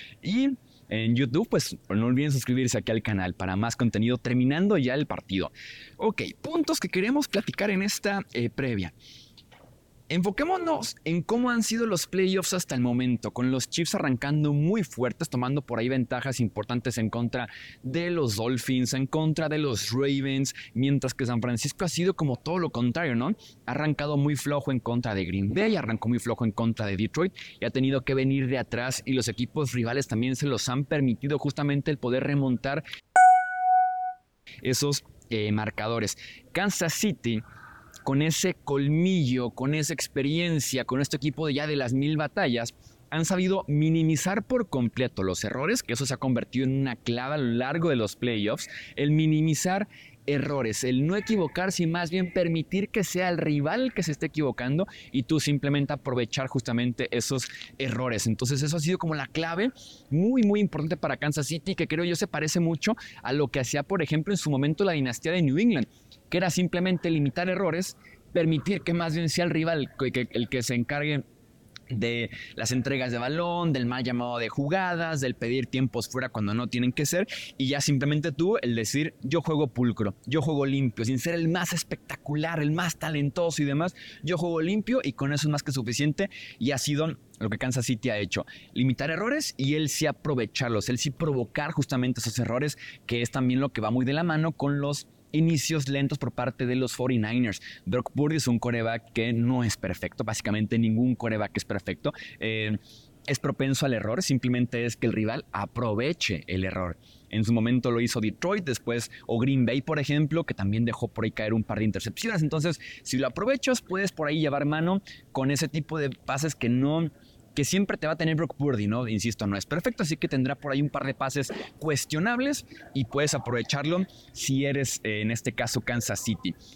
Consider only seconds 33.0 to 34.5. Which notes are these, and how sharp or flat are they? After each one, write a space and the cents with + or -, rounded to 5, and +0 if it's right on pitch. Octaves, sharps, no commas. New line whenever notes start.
F#5 +0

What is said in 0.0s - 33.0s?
y en YouTube, pues no olviden suscribirse aquí al canal para más contenido terminando ya el partido. Ok, puntos que queremos platicar en esta eh, previa. Enfoquémonos en cómo han sido los playoffs hasta el momento, con los Chiefs arrancando muy fuertes, tomando por ahí ventajas importantes en contra de los Dolphins, en contra de los Ravens, mientras que San Francisco ha sido como todo lo contrario, ¿no? Ha arrancado muy flojo en contra de Green Bay, arrancó muy flojo en contra de Detroit y ha tenido que venir de atrás y los equipos rivales también se los han permitido justamente el poder remontar